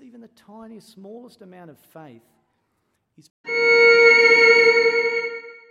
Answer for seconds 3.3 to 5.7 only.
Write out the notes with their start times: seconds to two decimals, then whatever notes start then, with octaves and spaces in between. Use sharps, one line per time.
3.51 A#4 C#7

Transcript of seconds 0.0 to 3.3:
even the tiniest, smallest amount of faith is